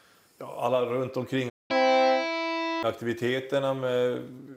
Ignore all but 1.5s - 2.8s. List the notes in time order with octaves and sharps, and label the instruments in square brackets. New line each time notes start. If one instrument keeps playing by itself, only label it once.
[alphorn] C4 [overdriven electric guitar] E4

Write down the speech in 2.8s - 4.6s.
aktiviteterna med